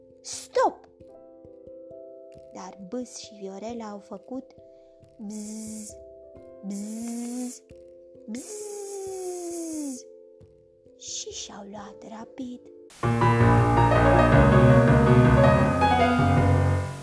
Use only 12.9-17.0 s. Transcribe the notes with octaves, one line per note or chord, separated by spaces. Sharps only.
A#2
A#2 B5
A#1
A#1
A#2 A#5
D#5
A#1
C#5
A#2
D#5
C#2 C#5
B2 C#5
A#3
C#2
B2
C#2
C#5
F2 D#5
F2
B3 G#5
F#5
B3 F5
F#1
F#1